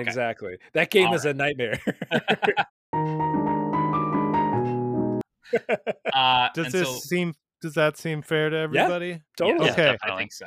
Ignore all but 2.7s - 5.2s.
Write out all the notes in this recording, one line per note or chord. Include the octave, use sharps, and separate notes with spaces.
D#3 A#5
A#5
G#3 D4
A#5
D#3 B5
D6
G#3 D4 B5
A#5
B2 G#5
G#3 D#4